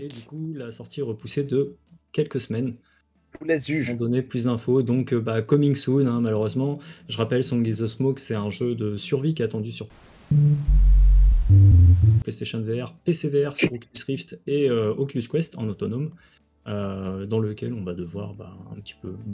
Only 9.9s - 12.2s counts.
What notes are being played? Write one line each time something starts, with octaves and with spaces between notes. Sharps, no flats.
D3
F#1
D#1
G2
F2
A2